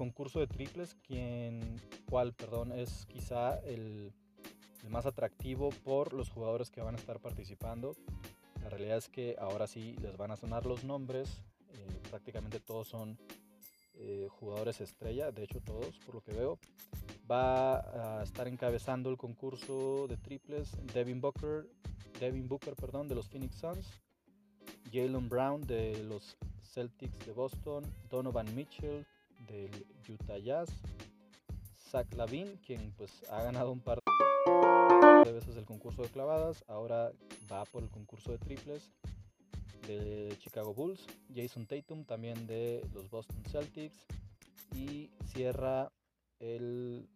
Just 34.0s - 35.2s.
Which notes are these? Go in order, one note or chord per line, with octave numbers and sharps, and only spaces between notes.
D6
C#5
F3
A#4
F3
D4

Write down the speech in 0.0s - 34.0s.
concurso de triples, quien, cual, perdón, es quizá el, más atractivo por los jugadores que van a estar participando. La realidad es que ahora sí les van a sonar los nombres. Eh, prácticamente todos son eh, jugadores estrella, de hecho todos por lo que veo. Va a estar encabezando el concurso de triples Devin Booker, Devin Booker perdón, de los Phoenix Suns, Jalen Brown de los Celtics de Boston, Donovan Mitchell del Utah Jazz, Zach Lavin, quien pues ha ganado un par